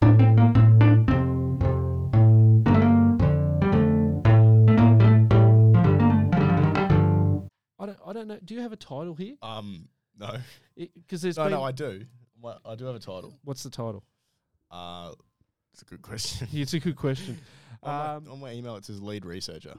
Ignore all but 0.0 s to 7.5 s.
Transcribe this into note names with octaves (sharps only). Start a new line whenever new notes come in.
A2 D4
C4
A#3
A2 C4
D4
F2 C3 C4
F2 C3
A2
G2 D3 A#3
A3
A#3
F2 D3
G3
F2 D3 A3
A2
A3
A2 A#3
G3
A3
A2 G3
F3
G2 D3 G3
A#3
A3
F3
G2 D3 G3
F3
D3
D#3
G3
G2 D3 F3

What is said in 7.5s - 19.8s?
I don't, I don't know. Do you have a title here? Um no Because there's no been, no I do. I do have a title. what's the title? Uh, it's a good question. It's a good question. on, Um, my, on my email it says lead researcher.